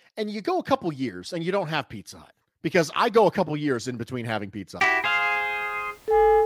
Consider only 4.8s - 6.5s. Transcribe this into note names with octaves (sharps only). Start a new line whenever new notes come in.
E4 F#4 G4
G#4 C5 F5
A4 G#5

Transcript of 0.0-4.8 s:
and you go a couple years and you don't have Pizza Hut because I go a couple years in between having Pizza